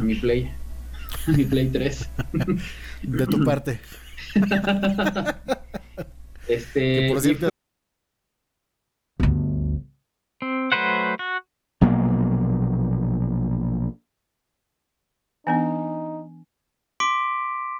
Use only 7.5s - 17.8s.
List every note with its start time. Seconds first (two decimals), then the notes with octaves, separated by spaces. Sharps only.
9.20 G1 D2
10.42 C4
10.72 F#3 A3 B4 C5 F#5
11.19 F#4
11.81 A#1 B2 F#3 A#3
15.47 E3 B3 D4 D#4 G#5
17.00 C6 D6 B6 D7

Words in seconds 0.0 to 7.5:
a mi Play, a mi Play 3. De tu parte. Este, por cierto,